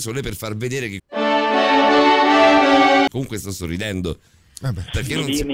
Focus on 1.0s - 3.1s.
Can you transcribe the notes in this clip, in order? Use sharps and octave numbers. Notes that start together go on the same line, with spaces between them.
A3 D4 A4 D5
A3 C#4 F#4 A4
D4 F#4 A4
D4 G4 E5
C#4 G4 F#5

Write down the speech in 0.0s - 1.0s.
sole per far vedere che